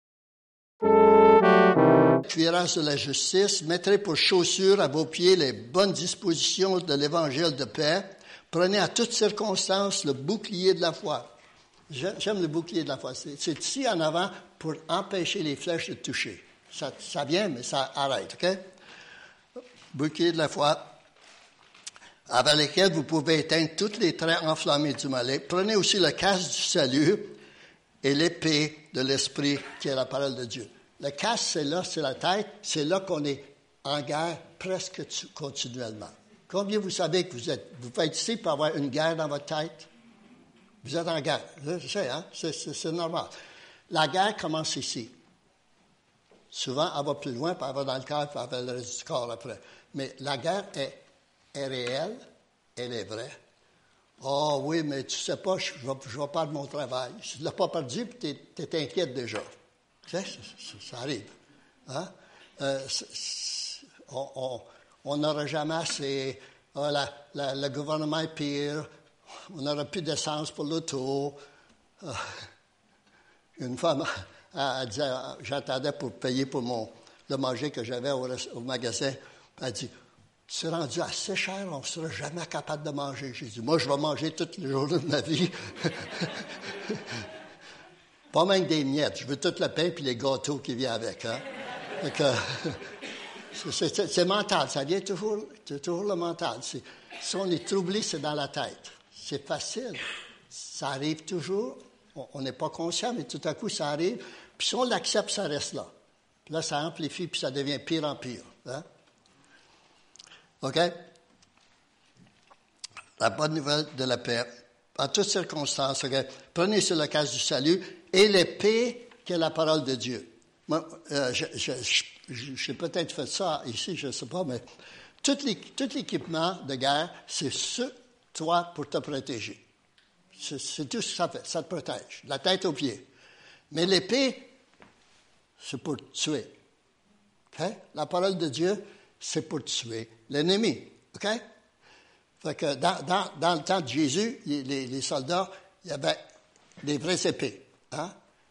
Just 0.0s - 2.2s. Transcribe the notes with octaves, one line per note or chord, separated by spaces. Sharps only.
F#2 G#3 A4
F#3 G3 A3 F#4 G4
C3 D#3 E3 G3 A3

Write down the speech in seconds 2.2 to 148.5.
cuirasse de la justice, mettrez pour chaussures à vos pieds les bonnes dispositions de l'évangile de paix, prenez à toutes circonstances le bouclier de la foi. J'aime le bouclier de la foi. C'est ici en avant pour empêcher les flèches de toucher. Ça, ça vient, mais ça arrête, OK? Bouclier de la foi, avec lesquels vous pouvez éteindre tous les traits enflammés du malin. Prenez aussi le casque du salut et l'épée de l'esprit qui est la parole de Dieu. Le casque, c'est là, c'est la tête, c'est là qu'on est en guerre presque continuellement. Combien vous savez que vous êtes, vous faites ici pour avoir une guerre dans votre tête? Vous êtes en guerre. Hein? C'est normal. La guerre commence ici. Souvent, elle va plus loin, puis elle va dans le cœur, puis elle va le reste du corps après. Mais la guerre est est réelle, elle est vraie. Oh oui, mais tu sais pas, je ne vais, pas de mon travail. Si tu ne l'as pas perdu, tu es, inquiète déjà. Tu sais, ça, arrive. Hein? Euh, on n'aura jamais assez. Oh, le gouvernement est pire. On n'aura plus d'essence pour l'auto. Euh, une femme a, dit, j'attendais pour payer pour mon, le manger que j'avais au, au magasin. Elle dit, c'est rendu assez cher, on ne sera jamais capable de manger. J'ai dit, moi, je vais manger toutes les jours de ma vie. Pas même des miettes. Je veux tout le pain et les gâteaux qui viennent avec. Hein? c'est mental. Ça vient toujours, toujours le mental. Si on est troublé, c'est dans la tête. C'est facile. Ça arrive toujours. On n'est pas conscient, mais tout à coup, ça arrive. Puis si on l'accepte, ça reste là. Là, ça amplifie, puis ça devient pire en pire. Hein? OK? La bonne nouvelle de la paix. En toutes circonstances, OK? Prenez sur le cas du salut et l'épée qui est la parole de Dieu. Moi, euh, j'ai peut-être fait ça ici, je ne sais pas, mais tout l'équipement de guerre, c'est ce, toi, pour te protéger. C'est tout ce que ça fait. Ça te protège. La tête aux pieds. Mais l'épée, c'est pour tuer. La parole de Dieu, c'est pour tuer l'ennemi. Fait que dans, dans, dans, le temps de Jésus, les, soldats, il y avait des vraies épées. Hein?